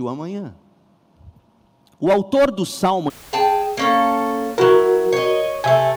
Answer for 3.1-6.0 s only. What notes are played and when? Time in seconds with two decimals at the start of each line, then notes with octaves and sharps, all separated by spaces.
3.33 G#4 G5 A5
3.77 A#3 C#4 A4
4.58 F#3 E4 F#4 A#4
5.13 C#5 D#5
5.64 C3 A3 E5 G#5